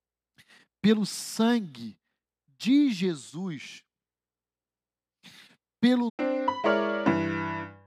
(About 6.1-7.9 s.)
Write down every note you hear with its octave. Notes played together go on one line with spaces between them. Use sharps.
C4 D4
B5
G#3 E4 A#4 C#5 D5 F6
G2 E3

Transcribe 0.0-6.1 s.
pelo sangue de Jesus, pelo